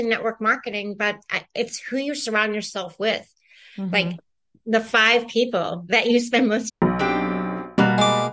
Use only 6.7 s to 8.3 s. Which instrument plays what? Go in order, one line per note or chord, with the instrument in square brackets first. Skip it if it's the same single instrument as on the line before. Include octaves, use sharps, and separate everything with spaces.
[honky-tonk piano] B1
[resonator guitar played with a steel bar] C4 D4 G4
[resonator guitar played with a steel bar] B2 A#3 F#4 [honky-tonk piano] G3
[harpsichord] G#3 D6